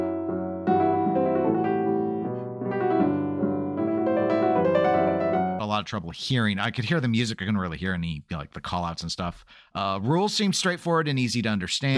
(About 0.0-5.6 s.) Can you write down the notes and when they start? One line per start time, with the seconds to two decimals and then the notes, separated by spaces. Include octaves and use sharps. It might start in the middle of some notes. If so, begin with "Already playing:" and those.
Already playing: F#2 F#3 E4
0.29 F#2 F#3
0.67 G2 E3 G3 F#4
0.80 E4
0.93 E4
1.06 G2 E3 G3
1.15 C4
1.25 E4
1.35 F#4
1.44 A2 E3 G3 A4
1.54 F#4
1.64 G4
1.84 A2 E3 G3
2.22 B2 G3
2.61 B2 G3
2.71 G4
2.80 F#4
2.90 E4
3.00 G2 D3 F#3 D4
3.38 G2 D3 F#3
3.77 A2 G3 E4
3.87 E4
3.97 F#4
4.06 C5
4.17 A2 G3 D5
4.30 E4
4.42 F#4
4.55 F#2 E3 G3 B4
4.65 C5
4.75 D5
4.84 F#5
4.94 F#2 E3 G3 E5
5.07 D5
5.20 E5
5.33 F#2 F#3 F#5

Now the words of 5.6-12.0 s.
a lot of trouble hearing. I could hear the music, I couldn't really hear any you know, like the call outs and stuff. Uh, rules seem straightforward and easy to understand.